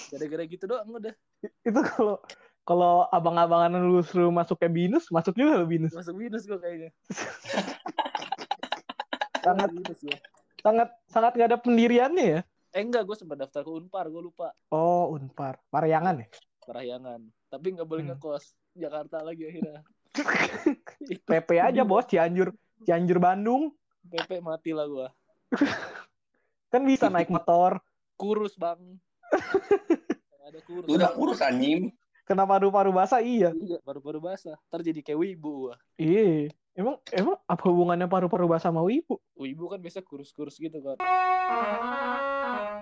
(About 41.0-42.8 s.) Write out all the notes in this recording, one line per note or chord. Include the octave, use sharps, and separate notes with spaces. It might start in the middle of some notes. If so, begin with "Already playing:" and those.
Already playing: F#4
A#3
G#3
A#3
B3
C#4
B3
C#4
B3
G#3
G#3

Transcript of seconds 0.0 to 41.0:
Gara-gara gitu doang udah. Itu kalau kalau abang-abangan lu suruh masuk ke binus, masuk juga lu binus. Masuk minus gue kayaknya. Sangat gue. sangat sangat nggak ada pendiriannya ya. Eh enggak, gue sempat daftar ke Unpar, gue lupa. Oh, Unpar. Parahyangan ya? Parahyangan. Tapi nggak boleh Hmm. ngekos. Jakarta lagi akhirnya. PP aja bos, Cianjur Cianjur Bandung PP mati lah gue. kan bisa naik motor. Kurus bang. Ada kurus. Udah kurus anjing. Kena paru-paru basah iya. Iya, baru-baru basah. Ntar jadi kayak wibu gua. Iya. Emang emang apa hubungannya paru-paru basah sama ibu? Wibu kan biasa kurus-kurus gitu kan.